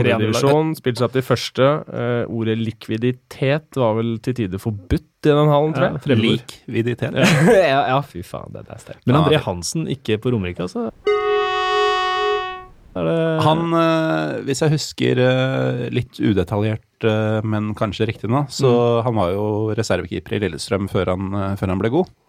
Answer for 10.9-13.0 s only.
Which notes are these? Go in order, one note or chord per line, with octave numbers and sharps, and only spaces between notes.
F#4 G#4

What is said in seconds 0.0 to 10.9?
andre lag. divisjon, spilte seg opp til første. Uh, ordet likviditet var vel til tider forbudt i den hallen, tror jeg. Ja, likviditet. ja, ja, fy faen, det er sterkt. Men André Hansen ikke på Romerike, altså?